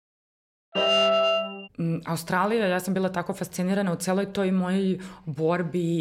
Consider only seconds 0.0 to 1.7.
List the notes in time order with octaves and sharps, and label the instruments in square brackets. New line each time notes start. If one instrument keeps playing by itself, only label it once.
[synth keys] G3 [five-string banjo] G4 C5 D#5 [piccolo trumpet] E5 [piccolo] F7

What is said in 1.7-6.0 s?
Australija, ja sam bila tako fascinirana u celoj toj mojoj borbi